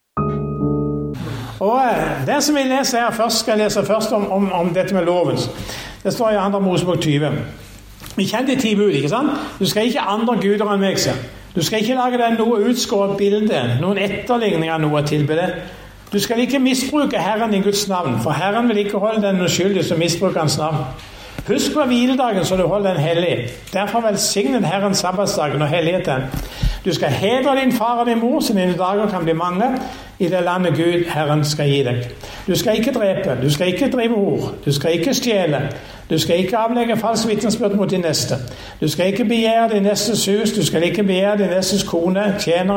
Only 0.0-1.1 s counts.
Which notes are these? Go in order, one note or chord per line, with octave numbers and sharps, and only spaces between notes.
D2 D3 G#3 D#6
D2 D3 G#3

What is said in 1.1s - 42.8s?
Og eh, Det som vi leser her først, skal jeg lese først om, om, om dette med loven. Det står i 2. Mosebok 20. Vi kjenner ti bud. ikke sant? Du skal ikke andre guder enn meg. Du skal ikke lage deg noe utskåret bilde, noen etterligning av noe å tilbe deg. Du skal ikke misbruke Herren i Guds navn, for Herren vil ikke holde den uskyldige som misbruker Hans navn. Husk på hviledagen så du holder den hellig. Derfor velsignet Herren sabbatsdagen og helligheten. Du skal hedre din far og din mor, så dine dager kan bli mange i det landet Gud, Herren, skal gi deg. Du skal ikke drepe, du skal ikke drive hor, du skal ikke stjele. Du skal ikke avlegge falsk vitnesbyrd mot din neste. Du skal ikke begjære din nestes hus, du skal ikke begjære din nestes kone, tjener